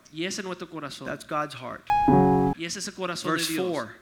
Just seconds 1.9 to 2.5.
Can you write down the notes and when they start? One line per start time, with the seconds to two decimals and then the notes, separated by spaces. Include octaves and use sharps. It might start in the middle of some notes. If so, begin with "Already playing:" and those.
Already playing: G#5
2.08 C#3 F#3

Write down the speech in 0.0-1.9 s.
Y ese es nuestro corazón. That's God's heart.